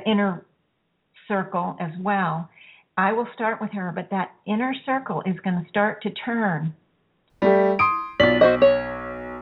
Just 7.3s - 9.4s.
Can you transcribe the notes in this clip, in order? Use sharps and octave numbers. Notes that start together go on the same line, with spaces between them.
G3 A3 G4
C6 D#6 D7
B1 F4 D5 B6 F#7
F#4 C5 D#5
C#5